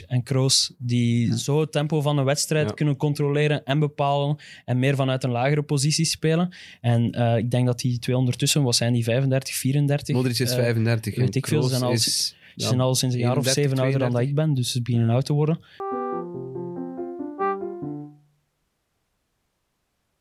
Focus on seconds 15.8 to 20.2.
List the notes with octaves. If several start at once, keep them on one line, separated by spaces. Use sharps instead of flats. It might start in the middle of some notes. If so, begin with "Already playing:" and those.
Already playing: G4
B3
F3
C3
F3
C4
F4
D4
G3 G4
F4
D3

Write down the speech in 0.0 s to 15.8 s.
en Kroos, die zo het tempo van een wedstrijd Ja. kunnen controleren en bepalen en meer vanuit een lagere positie spelen. En eh, ik denk dat die twee ondertussen, wat zijn die, 35, 34? Modric is Eh, 35. weet en ik veel, ze Kroos zijn al- is, ja, zijn al sinds een jaar of 31, zeven ouder dan dat ik ben, dus ze beginnen oud te worden.